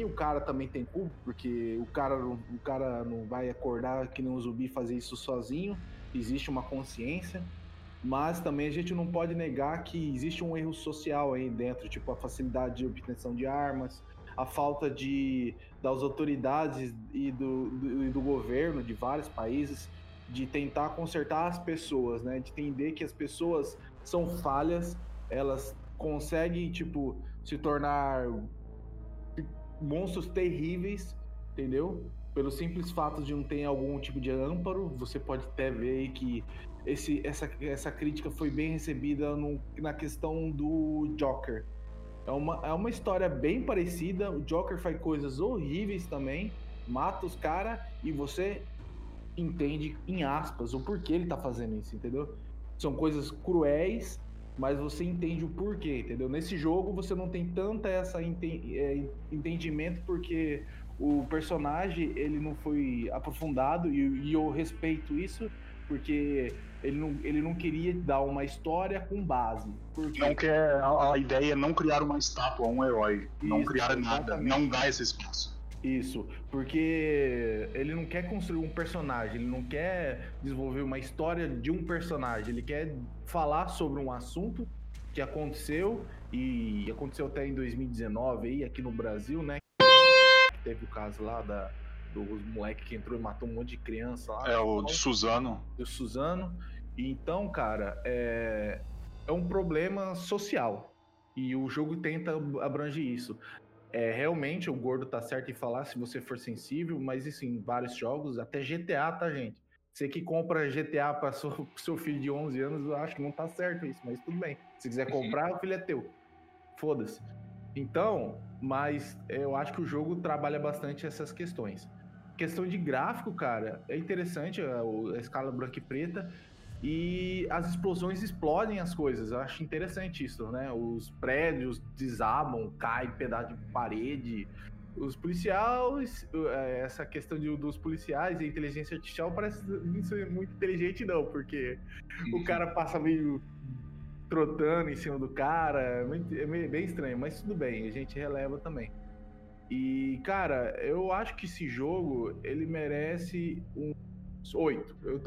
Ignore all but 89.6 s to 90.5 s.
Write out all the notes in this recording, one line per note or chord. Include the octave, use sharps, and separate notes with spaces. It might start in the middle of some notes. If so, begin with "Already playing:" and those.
C5